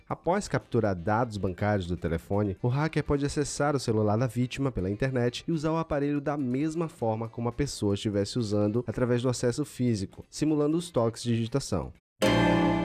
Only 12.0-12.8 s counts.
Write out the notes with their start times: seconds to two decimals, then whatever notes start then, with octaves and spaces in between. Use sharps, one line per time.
12.22 A#1 B2 F3 G#3 D4 E4 G#4 C5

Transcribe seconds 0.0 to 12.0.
Após capturar dados bancários do telefone, o hacker pode acessar o celular da vítima pela internet e usar o aparelho da mesma forma como a pessoa estivesse usando através do acesso físico, simulando os toques de digitação.